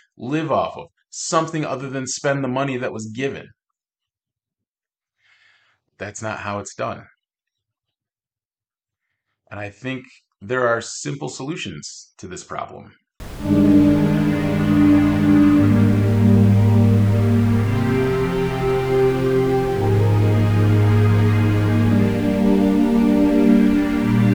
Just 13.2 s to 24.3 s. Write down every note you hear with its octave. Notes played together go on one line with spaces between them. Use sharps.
G2 D#3 G#3 D4
G#2 G3 A#3
C3 F3 C4 G4
G#2 F3 A#3 D#4 G#4
G3 A#3 D4
A#2 G3 A#3 D4 G4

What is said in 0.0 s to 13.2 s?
live off of, something other than spend the money that was given. That's not how it's done. And I think there are simple solutions to this problem